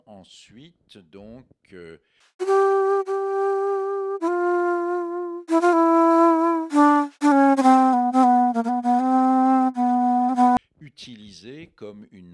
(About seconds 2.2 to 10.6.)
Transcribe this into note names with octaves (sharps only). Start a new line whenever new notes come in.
F#4
G4
G4
E4
F4
E4
F4
E4
D4
D4
C#4
C#4
C4
B3
C4
B3
A#3
A#3
B3
B3
C4
B3
C4
B3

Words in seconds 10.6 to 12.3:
utilisés comme une